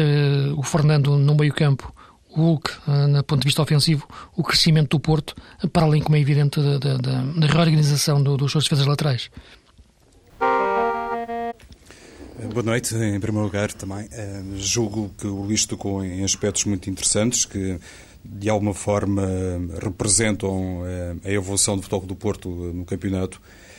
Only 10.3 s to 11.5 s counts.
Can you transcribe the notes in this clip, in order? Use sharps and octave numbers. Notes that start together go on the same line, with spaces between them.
C4 G4 A#4
G3
A#3
A#3
A#3
A#3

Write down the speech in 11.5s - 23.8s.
Boa noite, em primeiro lugar também. Uh, julgo que o Luís tocou em aspectos muito interessantes que, de alguma forma, representam uh, a evolução do futebol do Porto no campeonato.